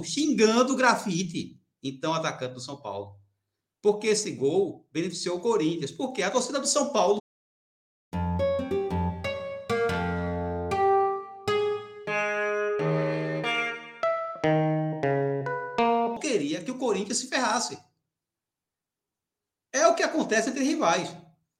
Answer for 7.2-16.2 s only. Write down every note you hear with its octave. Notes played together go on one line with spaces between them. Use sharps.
F2
C#5
C4
G4
F2
C#5
A#3
F2
G4
G#4
G#3
D#2
A#3
E5
D#3
C#3
B4
A#3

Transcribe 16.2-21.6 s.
queria que o Corinthians se ferrasse. É o que acontece entre rivais.